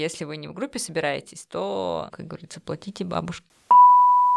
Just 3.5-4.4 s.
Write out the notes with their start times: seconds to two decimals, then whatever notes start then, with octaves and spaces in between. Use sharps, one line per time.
3.71 B5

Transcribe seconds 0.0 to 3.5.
Если вы не в группе собираетесь, то, как говорится, платите бабуш...